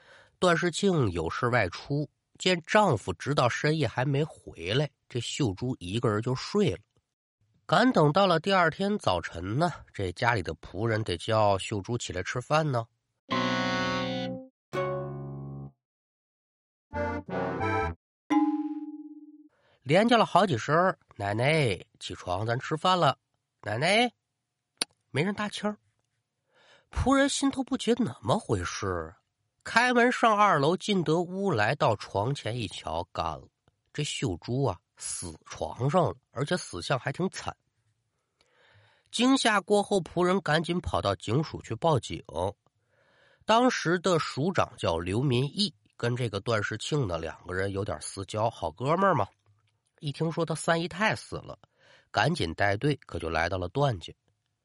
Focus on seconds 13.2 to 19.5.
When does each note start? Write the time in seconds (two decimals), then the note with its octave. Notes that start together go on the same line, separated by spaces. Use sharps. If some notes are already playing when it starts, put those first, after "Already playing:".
13.31 B1 B2 F#3 C4 E5 F#5 C6
14.73 C#2 F#4 C#5
16.93 F2 A#3 D4
17.29 F#2 C3 E3 F#3
17.60 G2 E4 A4 G5
17.82 E2
18.30 D4 D#4 G#5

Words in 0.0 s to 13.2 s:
段世庆有事外出，见丈夫直到深夜还没回来，这秀珠一个人就睡了。赶等到了第二天早晨呢，这家里的仆人得叫秀珠起来吃饭呢，